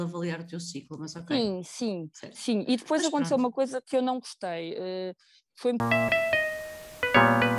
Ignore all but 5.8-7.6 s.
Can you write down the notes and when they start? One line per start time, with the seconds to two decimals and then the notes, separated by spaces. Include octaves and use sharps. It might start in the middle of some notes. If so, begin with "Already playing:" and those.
Already playing: A#2 A#3
5.91 E5
6.12 E5
6.33 D#5
7.03 B4
7.14 A#2 G3 B3 C#5
7.42 B4